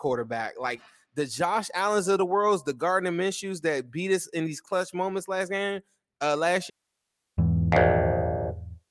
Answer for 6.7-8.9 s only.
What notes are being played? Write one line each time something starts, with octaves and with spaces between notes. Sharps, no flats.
E2 G#2 E3
A#1 D#2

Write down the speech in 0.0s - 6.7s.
quarterback. Like the Josh Allens of the worlds, the Gardner Minshews that beat us in these clutch moments last game, uh, last